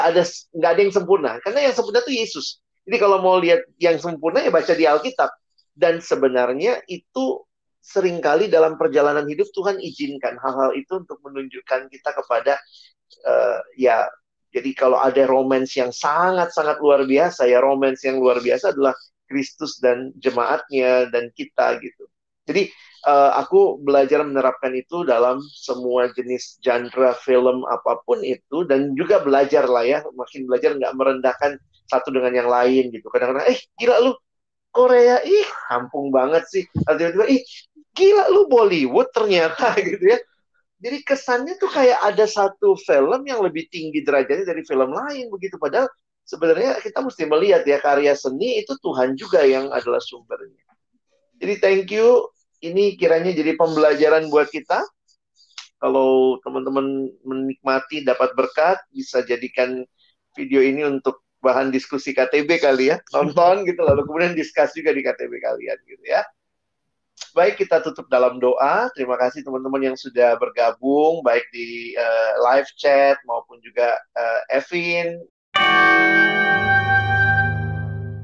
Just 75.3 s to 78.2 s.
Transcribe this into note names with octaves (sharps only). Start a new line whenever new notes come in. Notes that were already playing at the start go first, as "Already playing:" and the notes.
E3 G#3 F#4 D5 G5
D#2 G#2